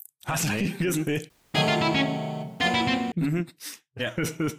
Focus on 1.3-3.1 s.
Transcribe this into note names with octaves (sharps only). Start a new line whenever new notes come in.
C3 D#3 F#3 A3 G#4
F4
E4
C#4
A#2 F#3 B3 F4
E4
C4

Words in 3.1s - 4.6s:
Mhm. Ja.